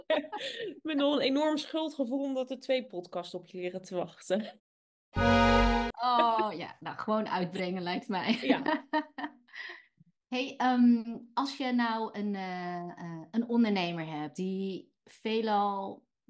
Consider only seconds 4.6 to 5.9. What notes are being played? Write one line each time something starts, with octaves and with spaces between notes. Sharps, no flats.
F#1 A#3 G#4 A#4 B4 C#5 D#6 F#6